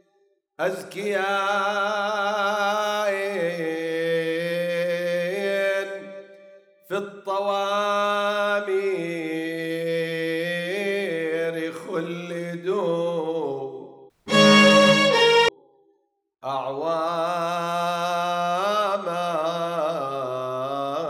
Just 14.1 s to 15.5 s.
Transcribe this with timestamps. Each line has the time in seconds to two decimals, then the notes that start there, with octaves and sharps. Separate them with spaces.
14.31 D#3 G#3 C#5
15.15 A#4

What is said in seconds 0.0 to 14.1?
أزكياء في الطوامير خلدوا